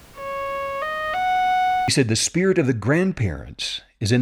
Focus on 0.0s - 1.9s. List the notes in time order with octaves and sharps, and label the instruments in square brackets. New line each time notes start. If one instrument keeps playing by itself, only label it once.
[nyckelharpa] C#5
D#5
F#5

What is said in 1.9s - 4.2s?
said the spirit of the grandparents is in